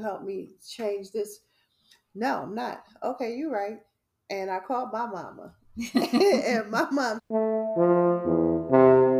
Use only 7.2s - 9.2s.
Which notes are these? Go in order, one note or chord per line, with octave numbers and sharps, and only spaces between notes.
A3
F3
E2
C3